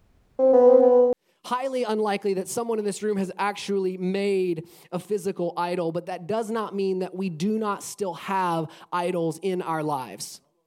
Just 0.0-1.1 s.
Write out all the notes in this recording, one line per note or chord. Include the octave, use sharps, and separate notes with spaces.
C4
B3
C4
B3